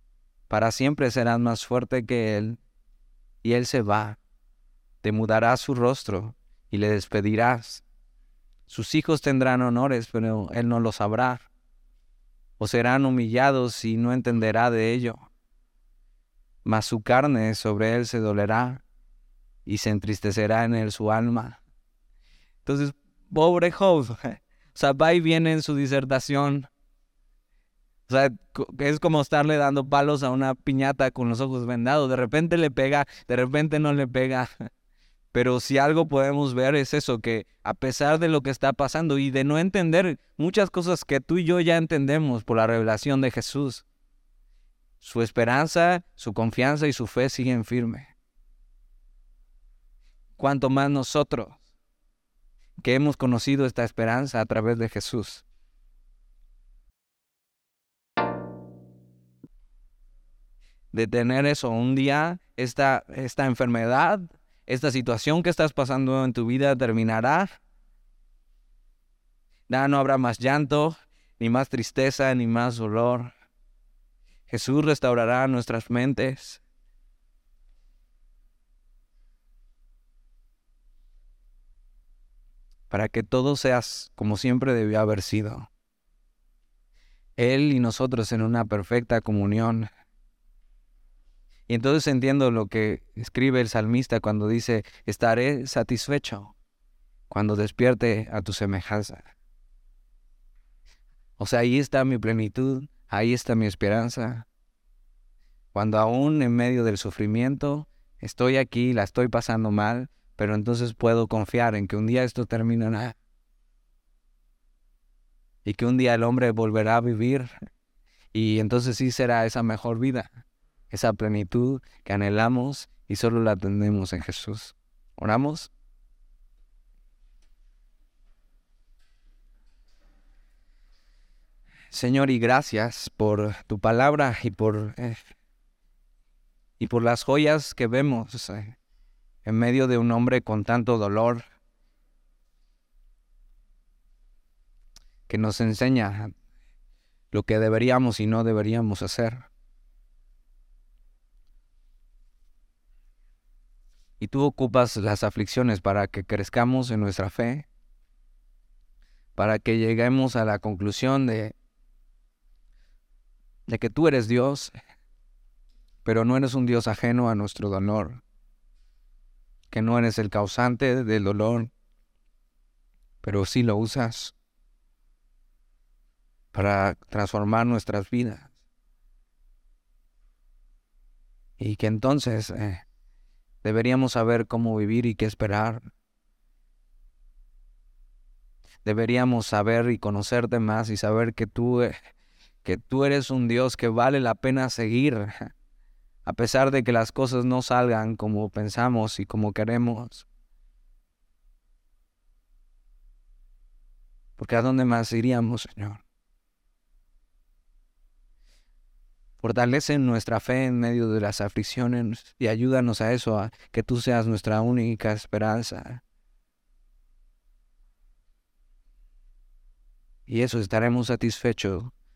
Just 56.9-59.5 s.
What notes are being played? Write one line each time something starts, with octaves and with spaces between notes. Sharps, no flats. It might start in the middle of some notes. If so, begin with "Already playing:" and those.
B1 A#3 D4 F4 A5